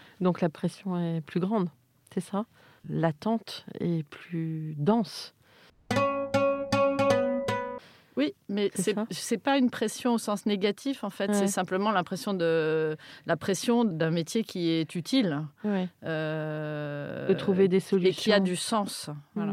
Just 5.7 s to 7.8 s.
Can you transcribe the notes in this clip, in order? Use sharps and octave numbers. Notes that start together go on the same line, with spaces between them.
B3
C#4
C#4
C#4
C#4
B3
B3